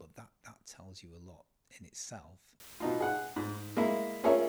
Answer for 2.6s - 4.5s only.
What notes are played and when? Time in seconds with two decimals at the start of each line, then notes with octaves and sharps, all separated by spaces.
2.80 B2 D#4 F4
3.00 G#4 F#5
3.36 G#2
3.77 G#3 A#3 E4
4.24 C#4 F4 G#4 A#4 C#5 E5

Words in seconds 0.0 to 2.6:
But that that tells you a lot in itself.